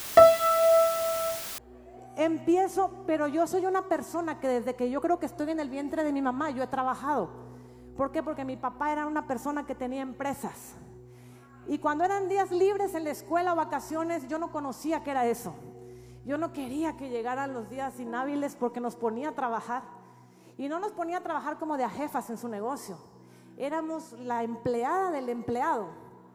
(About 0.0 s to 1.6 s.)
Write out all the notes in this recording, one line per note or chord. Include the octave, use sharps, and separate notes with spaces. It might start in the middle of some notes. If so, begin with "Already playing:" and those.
E5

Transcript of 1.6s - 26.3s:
empiezo, pero yo soy una persona que desde que yo creo que estoy en el vientre de mi mamá, yo he trabajado. ¿Por qué? Porque mi papá era una persona que tenía empresas. Y cuando eran días libres en la escuela vacaciones, yo no conocía qué era eso. Yo no quería que llegaran los días inhábiles porque nos ponía a trabajar. Y no nos ponía a trabajar como de a jefas en su negocio. Éramos la empleada del empleado.